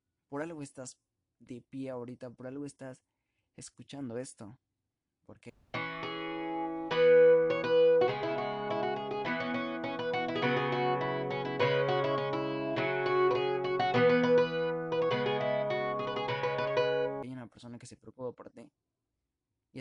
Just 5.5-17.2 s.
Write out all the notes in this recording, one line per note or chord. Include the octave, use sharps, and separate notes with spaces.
E3 C#4
G#4
E3 B3 B4
C#5
B4
F#4
C#3 G#3 B3 G#4
E4
F#4
E4
F#4
G#4
G#4
E3 B3 E4
C#4
C#4
C#4
B4
F#4
E4
G#4
C#3 F#3 B3 B4
G#4
F#4
E4
C#4
E4
C#3 G#3 C#4 B4
F#4
E4
C#4
E4
C#3 F#3 C#4
F#4
B4
G#4
F#4
F#4
E3 G#3 B3 B4
B4
B4
B4
B4
C#5
C#3 G#3 B3 B4
G#4
E4
F#4
G#4
B4
G#4
C#3 G#3 C#4 B4
B4
B4
C#5
B4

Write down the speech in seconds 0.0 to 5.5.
por algo estás de pie ahorita, por algo estás escuchando esto, porque